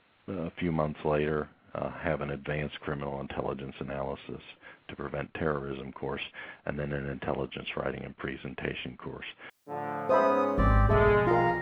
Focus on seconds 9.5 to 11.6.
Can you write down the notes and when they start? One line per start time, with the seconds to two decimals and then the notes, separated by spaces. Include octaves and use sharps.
9.68 A2 D3 F3
10.09 G#2 B3 C#4 C5 E5 B5 D#6
10.58 G#1 C4 G4 D5
10.89 B1 F3 G#3 G#4 A4 E5
11.27 D#2 G3 F4 A#4 F5 A#5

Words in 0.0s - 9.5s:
a few months later uh, have an advanced criminal intelligence analysis to prevent terrorism course, and then an intelligence writing and presentation course.